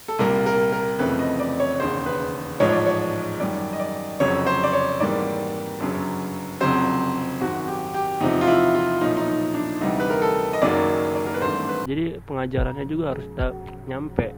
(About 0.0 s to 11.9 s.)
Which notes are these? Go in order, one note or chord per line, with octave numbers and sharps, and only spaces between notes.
A4
C2 A#2 G3 A#3 A#4
A#4
A#4
F1 F2 C#3 E3 A3 B4
D#5
D5
C#5
E1 D#2 C#3 C5
B4
A1 G#2 F3 G#3 C#5
D5
C#5
F#2 D#3 G3 D5
D#5
D5
F1 F2 C#3 F#3 C#5
C5
D5
C#5
G#1 G#2 E3 G3 A#3 D5
G1 F#2 C#3 F#3
F1 F2 C#3 F#3 C5
G#1 F#2 D#3 F#4
G4
G4
E2 C3 F3 D#4
F4
E4
F4
B1 A#2 F3 D#4
E4
D#4
D#4
D4
D2 C3 E3 G3 D#4
B4
A#4
A4
D#5
F#1 F#2 D#3 F#3 A#3 D5
D5
A#4
B4
G#1 G2 E3 A3 C5
B4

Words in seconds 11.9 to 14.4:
Jadi pengajarannya juga harus nyampe.